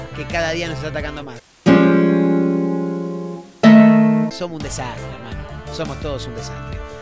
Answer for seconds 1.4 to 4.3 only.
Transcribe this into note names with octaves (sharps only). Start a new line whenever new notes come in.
F3 G3 G#3 C#4
D#3 A3 D#5 E5